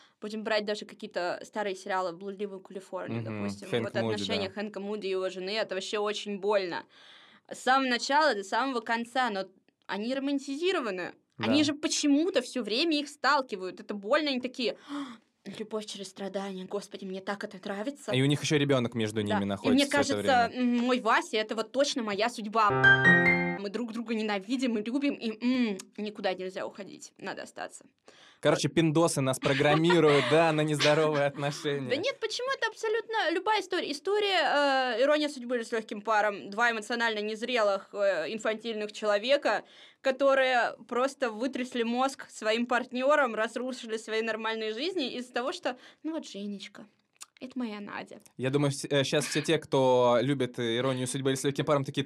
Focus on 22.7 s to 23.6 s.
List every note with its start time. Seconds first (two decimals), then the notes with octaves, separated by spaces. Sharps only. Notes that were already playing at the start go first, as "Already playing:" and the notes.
Already playing: C3
22.84 G6
23.05 F3 C4 A#6
23.26 C7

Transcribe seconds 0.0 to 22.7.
будем брать даже какие-то старые сериалы в «Блудливую Калифорнию», mm-hmm. допустим, Хэнк вот Муди, отношения да. Хэнка Муди и его жены, это вообще очень больно. С самого начала до самого конца, но они романтизированы. Да. Они же почему-то все время их сталкивают. Это больно, они такие, Любовь через страдания, господи, мне так это нравится. И у них еще ребенок между ними да. находится. И мне кажется, мой Вася это вот точно моя судьба.